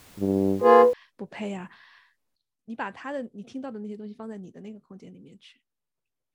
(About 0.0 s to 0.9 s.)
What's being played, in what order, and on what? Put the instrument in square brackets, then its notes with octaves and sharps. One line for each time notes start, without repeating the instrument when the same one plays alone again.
[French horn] G2
[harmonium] A#3 F4 G#4 [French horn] B4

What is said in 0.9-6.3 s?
不配呀，你把他的你听到的那些东西放在你的那个空间里面去，